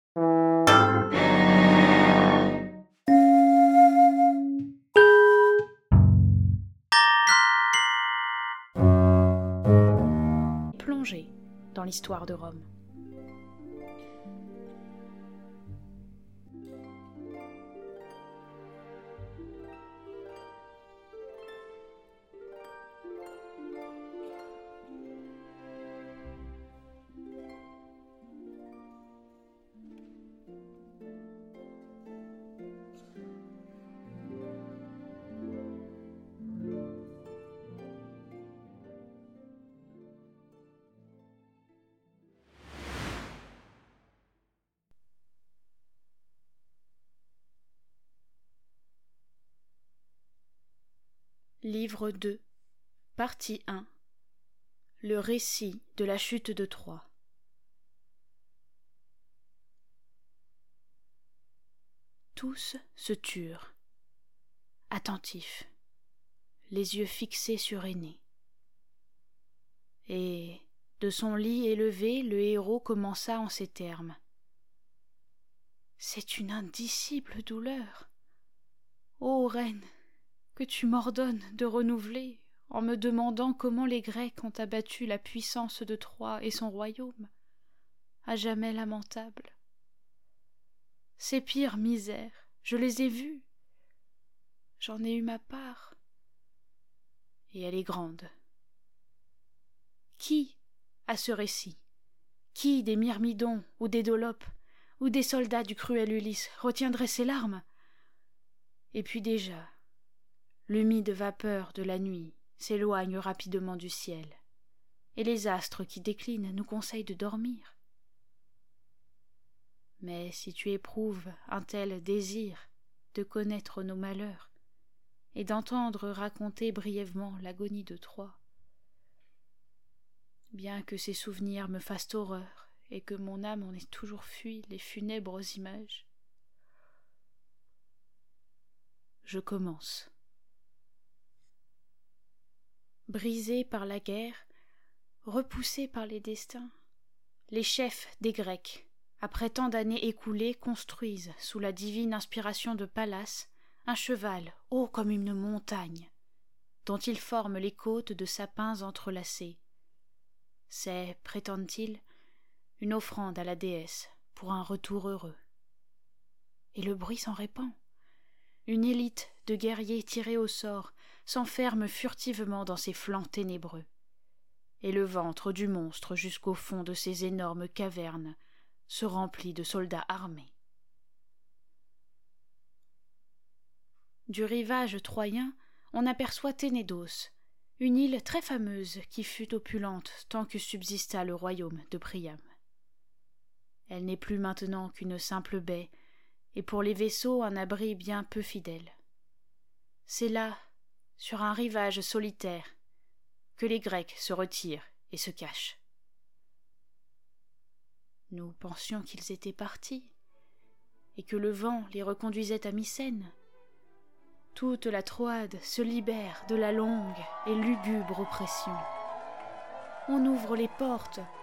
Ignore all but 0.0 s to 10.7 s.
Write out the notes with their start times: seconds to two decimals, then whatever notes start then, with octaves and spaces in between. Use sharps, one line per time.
0.16 E3
0.67 G#2 G3 C4 F4 A4
1.13 G1 F#3 D4 D#4 C#6
3.08 C#4 F5
4.96 G#4 B5 G6
5.92 C#2 F#2 A#2
6.92 A#5 D6 G6 A6 A#6 G7
7.27 C6 F6 F#6 B6
7.73 C7 F#7
8.76 F#2
9.65 G#2
9.99 D#2